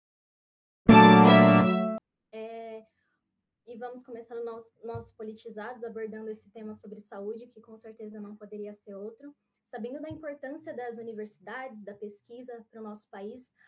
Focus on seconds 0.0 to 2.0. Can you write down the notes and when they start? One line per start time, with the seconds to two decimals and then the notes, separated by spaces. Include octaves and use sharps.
0.89 A#2 F#3 A3 D4 A5 D6
1.24 E5